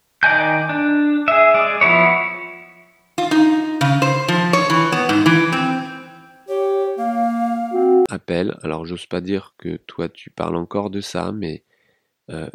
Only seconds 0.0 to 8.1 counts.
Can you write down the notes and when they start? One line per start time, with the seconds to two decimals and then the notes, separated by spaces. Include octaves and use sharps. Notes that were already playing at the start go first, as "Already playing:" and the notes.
0.23 D#3 D5 D#5 G#5 G6
0.69 D4
1.28 G#4 E5
1.54 G#3 D5
1.81 F3 B3 E4 C#5
3.18 F4
3.31 D#4
3.81 C#3
4.02 C5
4.28 F3
4.53 C#5
4.70 E3
4.92 B3
5.09 G#2
5.26 E3
5.52 C4
6.49 G4 C#5
6.98 A#3 F5
7.73 C4 F#4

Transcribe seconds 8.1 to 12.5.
appellent, alors j'ose pas dire que toi tu parles encore de ça, mais euh,